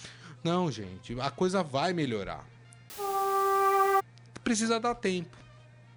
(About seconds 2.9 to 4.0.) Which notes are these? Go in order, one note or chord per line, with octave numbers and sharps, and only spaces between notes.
G4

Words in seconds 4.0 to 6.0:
Precisa dar tempo.